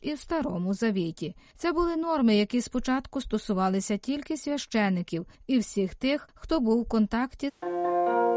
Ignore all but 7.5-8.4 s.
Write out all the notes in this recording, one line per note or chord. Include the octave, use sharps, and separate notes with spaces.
F3
F3
A#3